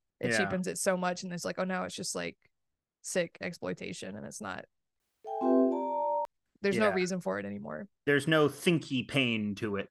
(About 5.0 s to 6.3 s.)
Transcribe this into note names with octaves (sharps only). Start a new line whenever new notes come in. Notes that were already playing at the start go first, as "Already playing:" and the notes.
A4 E5 G5 G#5
C4 F4 G4 B4 E5
D5 A5 A#5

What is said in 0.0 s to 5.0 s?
It Yeah. cheapens it so much, and it's like, oh, now it's just like sick exploitation, and it's not.